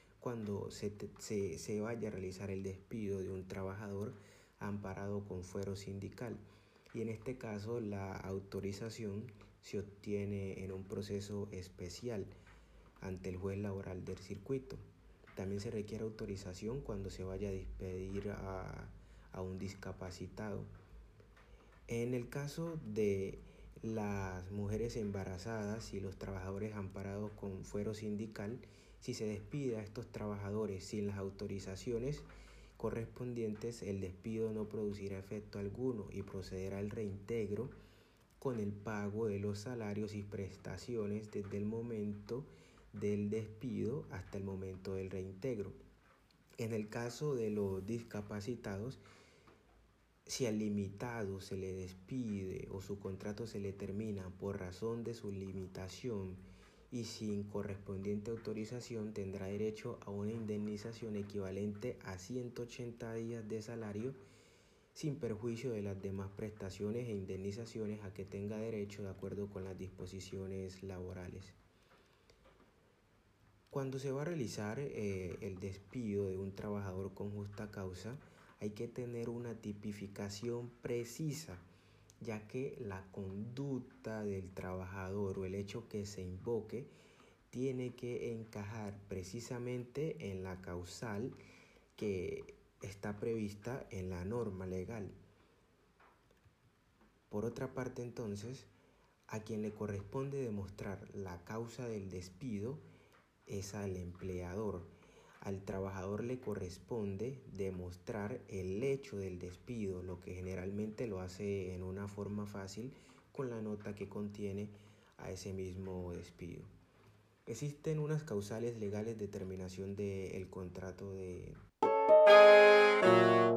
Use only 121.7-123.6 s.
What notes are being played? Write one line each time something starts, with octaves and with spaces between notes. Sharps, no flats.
A4 C#5
D#5
G#3 C4 G#4
A#2 F#3 E5